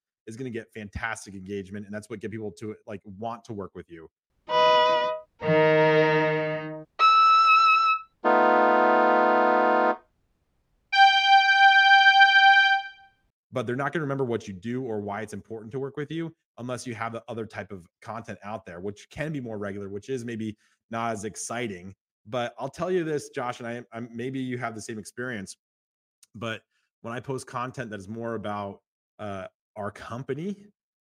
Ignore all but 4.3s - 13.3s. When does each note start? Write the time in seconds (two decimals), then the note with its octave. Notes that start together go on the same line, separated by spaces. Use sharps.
4.50 B4 D#5
5.43 D#3 D#4 A#4
7.00 E6
8.24 A3 B3 D#4 F4
10.92 G5 G6